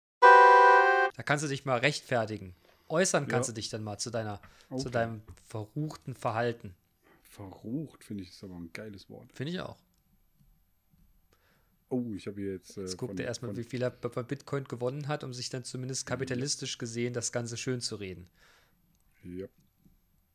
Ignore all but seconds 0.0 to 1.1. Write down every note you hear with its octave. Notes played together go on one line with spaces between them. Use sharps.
F#4 G4 B4 C5